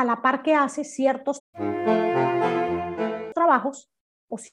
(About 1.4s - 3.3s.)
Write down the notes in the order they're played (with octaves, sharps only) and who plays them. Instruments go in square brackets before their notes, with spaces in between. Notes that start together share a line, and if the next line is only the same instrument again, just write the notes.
[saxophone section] G#2 [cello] F4
[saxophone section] F3 A3
C3
F3 B3 E4 A4
F2
E3 A3